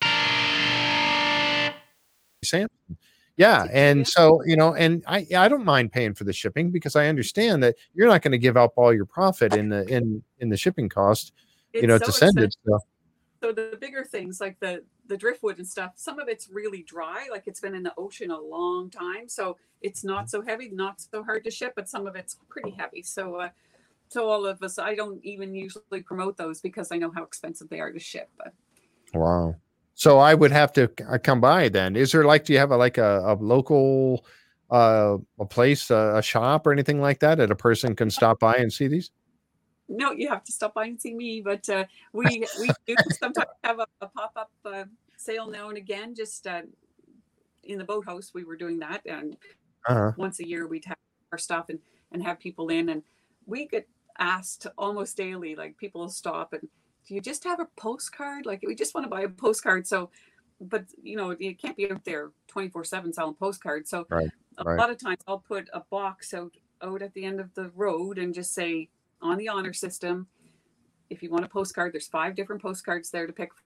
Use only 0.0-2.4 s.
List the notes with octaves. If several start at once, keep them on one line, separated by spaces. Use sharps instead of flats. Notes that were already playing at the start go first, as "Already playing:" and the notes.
D4 A#4